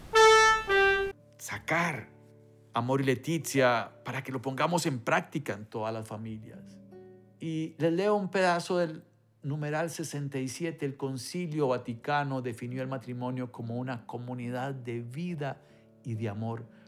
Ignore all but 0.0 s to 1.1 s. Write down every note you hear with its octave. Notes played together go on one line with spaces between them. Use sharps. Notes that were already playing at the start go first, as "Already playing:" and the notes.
A4
G4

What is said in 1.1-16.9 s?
sacar Amor y Leticia para que lo pongamos en práctica en todas las familias. Y les leo un pedazo del numeral 67, el Concilio Vaticano definió el matrimonio como una comunidad de vida y de amor,